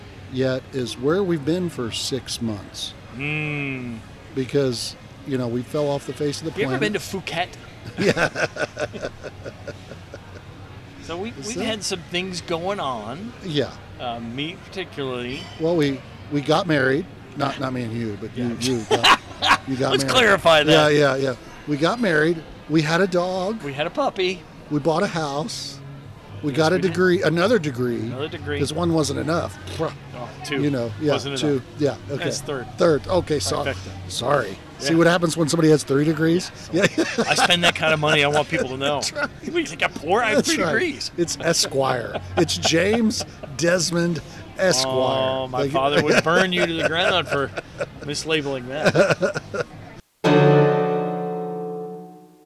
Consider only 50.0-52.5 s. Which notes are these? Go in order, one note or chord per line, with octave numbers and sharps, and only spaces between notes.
D3 F3 F#3 D#4 A4